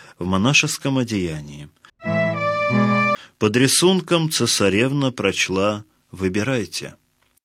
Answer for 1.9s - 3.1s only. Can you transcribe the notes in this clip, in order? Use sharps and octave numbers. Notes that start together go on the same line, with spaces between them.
A2 E3 G#3 E5
D5
B2 G#3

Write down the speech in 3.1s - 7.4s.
Под рисунком цесаревна прочла «Выбирайте».